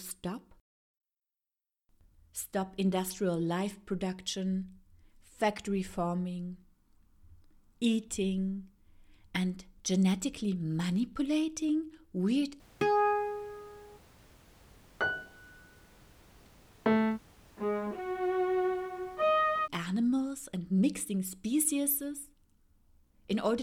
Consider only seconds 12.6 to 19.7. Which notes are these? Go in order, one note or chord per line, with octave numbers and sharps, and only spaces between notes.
G#4
F#6
A3
G#3
F#4
D#5